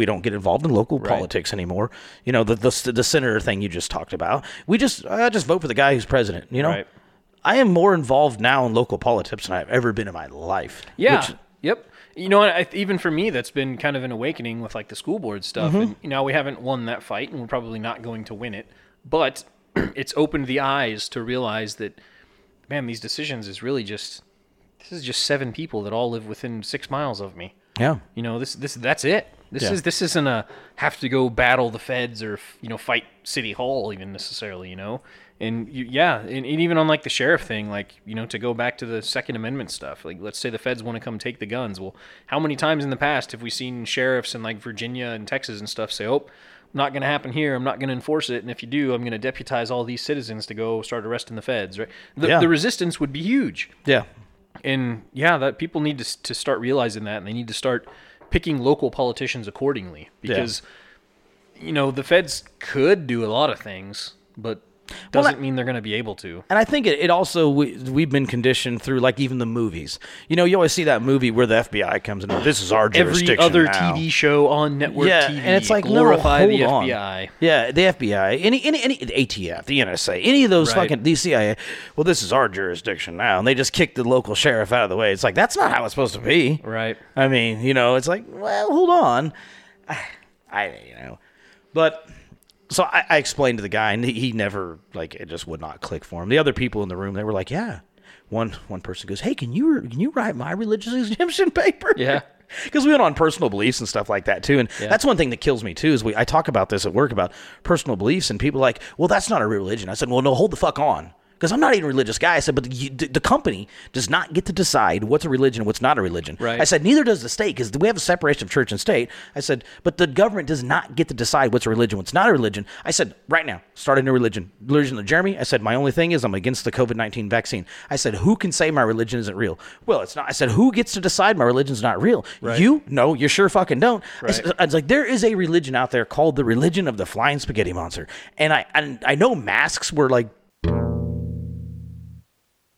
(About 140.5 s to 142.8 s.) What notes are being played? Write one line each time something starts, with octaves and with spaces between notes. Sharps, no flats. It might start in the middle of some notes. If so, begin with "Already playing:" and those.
E2 A#2